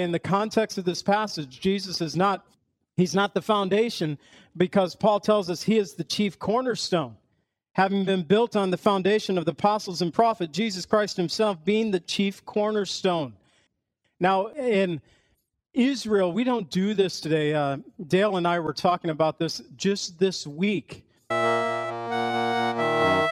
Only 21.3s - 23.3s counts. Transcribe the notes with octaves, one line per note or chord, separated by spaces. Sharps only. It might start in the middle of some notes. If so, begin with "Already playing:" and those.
Already playing: A#2 E5
A#3
A#2
A#3
A#2 F#5
A#3
A#2
D#3 E5
F#2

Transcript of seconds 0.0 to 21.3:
in the context of this passage, Jesus is not. He's not the foundation because Paul tells us he is the chief cornerstone. Having been built on the foundation of the apostles and prophet, Jesus Christ himself being the chief cornerstone. Now, in Israel, we don't do this today. Uh, Dale and I were talking about this just this week